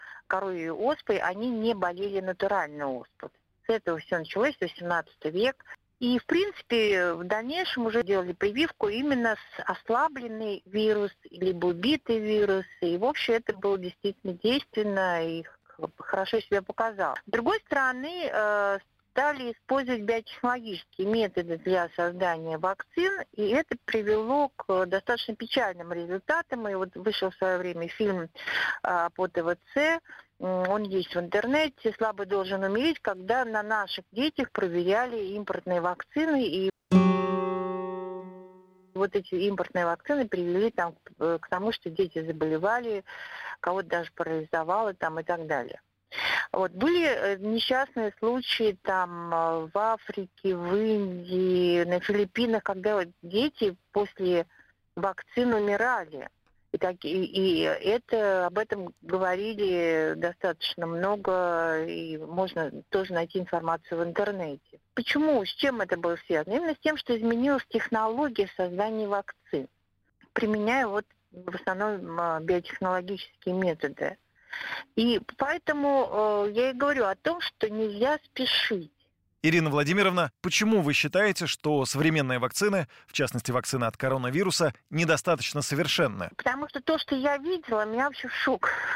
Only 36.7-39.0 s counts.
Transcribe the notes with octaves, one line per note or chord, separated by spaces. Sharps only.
F#3 G4